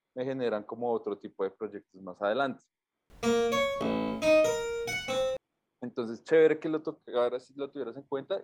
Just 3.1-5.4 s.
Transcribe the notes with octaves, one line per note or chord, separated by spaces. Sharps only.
A#3
C#5
A1
D#4
A#4
F#5
C4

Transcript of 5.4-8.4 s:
Entonces, chévere que lo tocara si lo tuvieras en cuenta.